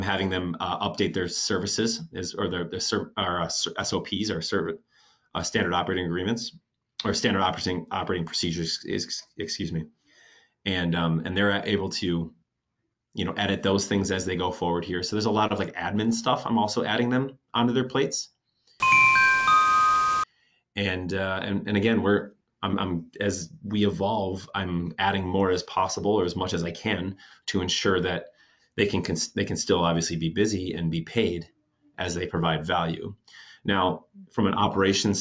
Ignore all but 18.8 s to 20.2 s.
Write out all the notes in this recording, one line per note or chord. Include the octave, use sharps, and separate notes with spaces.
C6 D#7
D7
D#7
G6
D#6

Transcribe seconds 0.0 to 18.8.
having them uh, update their services or their, their or, uh, SOPs or serv- uh, standard operating agreements or standard operating operating procedures. Excuse me, and um, and they're able to, you know, edit those things as they go forward here. So there's a lot of like admin stuff. I'm also adding them onto their plates,